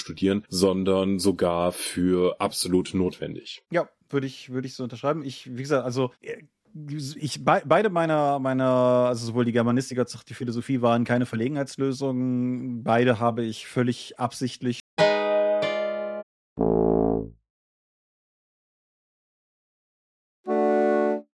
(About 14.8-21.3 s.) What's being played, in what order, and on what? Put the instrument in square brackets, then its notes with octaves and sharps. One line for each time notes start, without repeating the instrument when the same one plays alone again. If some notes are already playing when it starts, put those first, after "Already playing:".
[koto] G#3 D#4 B4 G#5
F4 D5
[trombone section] A1
[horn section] A3 D4 F#4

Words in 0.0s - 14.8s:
studieren, sondern sogar für absolut notwendig. Ja, würde ich, würde ich so unterschreiben. Ich, wie gesagt, also ich be beide meiner meiner also sowohl die Germanistik als auch die Philosophie waren keine Verlegenheitslösungen. Beide habe ich völlig absichtlich